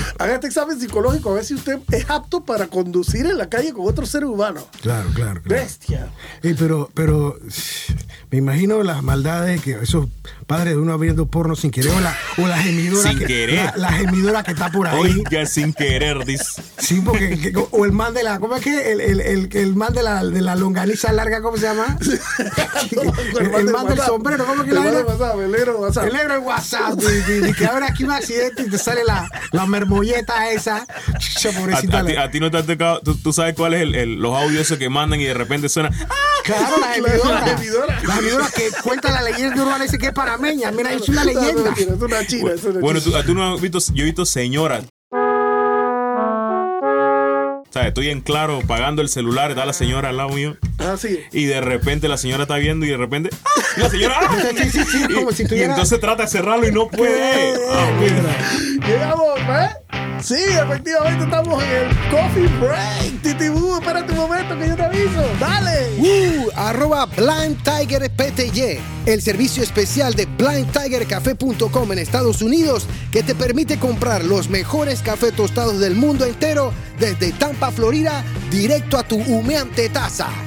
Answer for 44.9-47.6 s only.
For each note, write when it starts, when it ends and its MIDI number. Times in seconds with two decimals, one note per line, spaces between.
45.14 46.40 59
45.14 45.90 68
46.12 46.64 57
46.50 46.78 66
46.82 47.60 61
46.82 47.50 68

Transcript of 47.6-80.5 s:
¿sabes? Estoy en claro pagando el celular, está la señora al lado mío. Ah, sí. Y de repente la señora está viendo y de repente. ¡ah! Y la señora. ¡ah! Sí, sí, sí, Y- como si y, tuviera- entonces trata de cerrarlo y no puede. Ah, mira. Llegamos, ¿eh? Sí, efectivamente estamos en el coffee break. Titibú, espérate un momento que yo te aviso. Dale. Uh, arroba Blind Tiger el servicio especial de blindtigercafé.com en Estados Unidos que te permite comprar los mejores cafés tostados del mundo entero desde Tampa, Florida, directo a tu humeante taza.